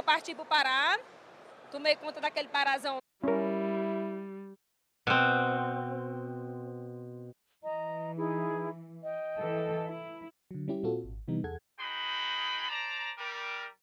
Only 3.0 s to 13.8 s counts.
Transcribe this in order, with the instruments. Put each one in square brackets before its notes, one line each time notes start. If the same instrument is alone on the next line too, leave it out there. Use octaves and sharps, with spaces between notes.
[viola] G3 [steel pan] C#4 A#4 [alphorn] E4
[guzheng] B2 C4
[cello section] E3 [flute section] D#5 A#5
[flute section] D#4 E4 G#4
D#5 G5
[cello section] E3 A4
E4
[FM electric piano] D3 F#3
G3 C#4 E4 G4
A#2 C4 F4 F#4 A4
G#1
C3 E3 G3 B3 D#4
E2 G#4 A4 F#5 G#6
[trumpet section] D#4 F#4 G#4 G5 B5
C5 D5 A5 A#5
G3 A#4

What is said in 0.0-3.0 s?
eu parti para o Pará. Tomei conta daquele parazão